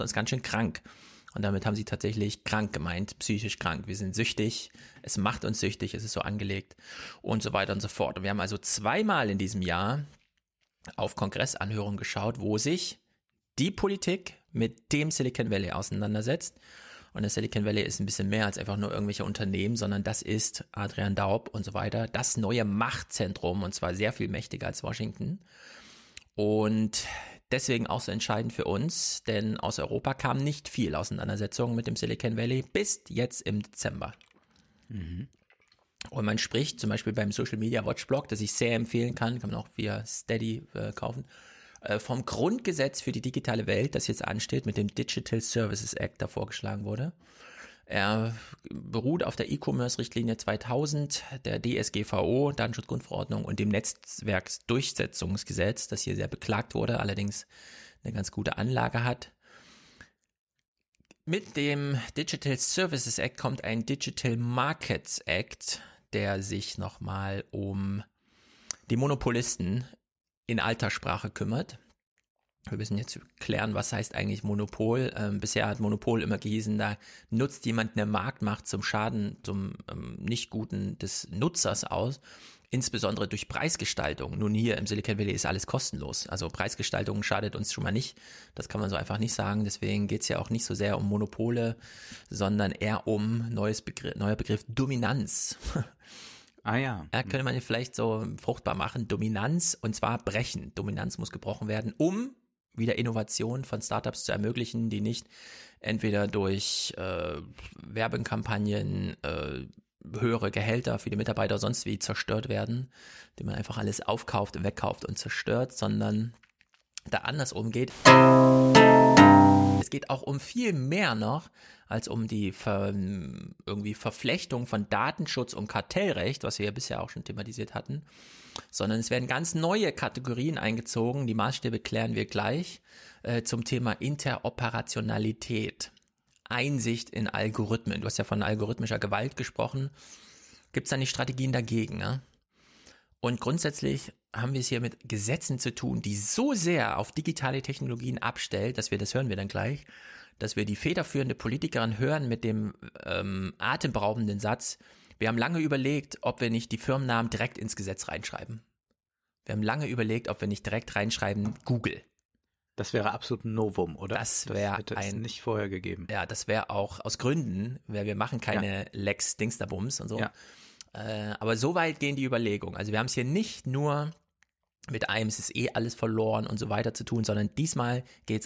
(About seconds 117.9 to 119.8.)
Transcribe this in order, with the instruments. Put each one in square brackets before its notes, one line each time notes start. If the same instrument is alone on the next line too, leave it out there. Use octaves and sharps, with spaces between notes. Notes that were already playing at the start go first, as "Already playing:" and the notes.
[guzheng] C3 E4 D#5 C6
A3 D#4
G2 A#5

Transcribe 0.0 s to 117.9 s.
uns ganz schön krank. Und damit haben sie tatsächlich krank gemeint, psychisch krank. Wir sind süchtig, es macht uns süchtig, es ist so angelegt und so weiter und so fort. Und wir haben also zweimal in diesem Jahr auf Kongressanhörungen geschaut, wo sich die Politik mit dem Silicon Valley auseinandersetzt. Und das Silicon Valley ist ein bisschen mehr als einfach nur irgendwelche Unternehmen, sondern das ist Adrian Daub und so weiter, das neue Machtzentrum und zwar sehr viel mächtiger als Washington. Und deswegen auch so entscheidend für uns, denn aus Europa kam nicht viel Auseinandersetzung mit dem Silicon Valley bis jetzt im Dezember. Und man spricht zum Beispiel beim Social Media Watch Blog, das ich sehr empfehlen kann, kann man auch via Steady äh, kaufen, äh, vom Grundgesetz für die digitale Welt, das jetzt ansteht, mit dem Digital Services Act da vorgeschlagen wurde. Er beruht auf der E-Commerce-Richtlinie 2000, der DSGVO, Datenschutzgrundverordnung und dem Netzwerksdurchsetzungsgesetz, das hier sehr beklagt wurde, allerdings eine ganz gute Anlage hat. Mit dem Digital Services Act kommt ein Digital Markets Act, der sich nochmal um die Monopolisten in alter Sprache kümmert. Wir müssen jetzt klären, was heißt eigentlich Monopol. Ähm, bisher hat Monopol immer gehießen, da nutzt jemand eine Marktmacht zum Schaden, zum ähm, Nicht-Guten des Nutzers aus insbesondere durch Preisgestaltung. Nun hier im Silicon Valley ist alles kostenlos. Also Preisgestaltung schadet uns schon mal nicht. Das kann man so einfach nicht sagen. Deswegen geht's ja auch nicht so sehr um Monopole, sondern eher um neues Begriff, neuer Begriff Dominanz. Ah ja. Ja, könnte man vielleicht so fruchtbar machen. Dominanz und zwar brechen. Dominanz muss gebrochen werden, um wieder Innovation von Startups zu ermöglichen, die nicht entweder durch äh, Werbekampagnen, äh, höhere Gehälter für die Mitarbeiter sonst wie zerstört werden, die man einfach alles aufkauft, wegkauft und zerstört, sondern da anders umgeht.